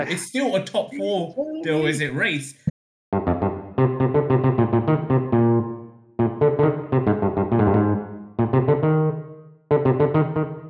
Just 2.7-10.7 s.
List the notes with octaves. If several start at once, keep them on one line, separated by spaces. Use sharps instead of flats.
G2
F2
G2
C3
C3
D3
C3
C3
A#2
A#2
D#3
C3
A#2
A#2
D3
D3
D#3
C3
G#2
G2
G2
A#2
G#2
G2
G#2
A#2
C3
D3
D#3
D3
C3
D3
D#3
D#3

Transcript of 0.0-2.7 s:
I- it's still a top four. Or is it race?